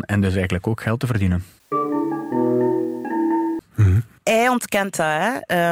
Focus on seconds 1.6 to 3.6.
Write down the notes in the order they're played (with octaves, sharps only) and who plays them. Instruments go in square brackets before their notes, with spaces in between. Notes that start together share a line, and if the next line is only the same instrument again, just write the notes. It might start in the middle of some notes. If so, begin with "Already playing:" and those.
[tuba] D3 [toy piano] G#4
[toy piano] E4
D4
[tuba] B2 [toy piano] E4
[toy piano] E4
D4
E4
E4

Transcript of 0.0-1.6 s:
en dus eigenlijk ook geld te verdienen.